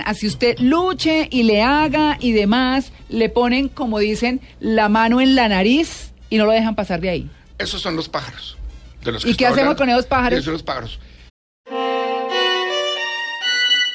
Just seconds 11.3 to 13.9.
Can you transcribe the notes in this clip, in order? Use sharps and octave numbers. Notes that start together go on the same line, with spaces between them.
A#3 C4
F#4 B4
D5
A#5
F#6 B6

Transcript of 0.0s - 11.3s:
Así usted luche y le haga y demás, le ponen, como dicen, la mano en la nariz y no lo dejan pasar de ahí. Esos son los pájaros. De los ¿Y qué hacemos hablando. con esos pájaros? Esos son los pájaros.